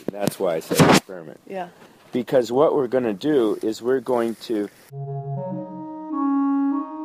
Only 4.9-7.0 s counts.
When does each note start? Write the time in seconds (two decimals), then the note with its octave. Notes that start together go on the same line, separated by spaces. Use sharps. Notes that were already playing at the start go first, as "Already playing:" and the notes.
4.91 C#3
5.06 C#3
5.21 C#3
5.36 F#3
5.52 D#4
6.12 C#4
6.72 D#4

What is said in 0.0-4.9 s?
That's why I say experiment. Yeah. Because what we're going to do is we're going to